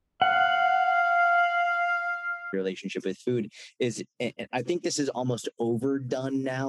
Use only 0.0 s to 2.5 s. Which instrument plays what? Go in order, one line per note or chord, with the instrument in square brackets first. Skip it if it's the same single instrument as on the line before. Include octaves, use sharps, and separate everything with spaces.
[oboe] F5 [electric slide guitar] F#5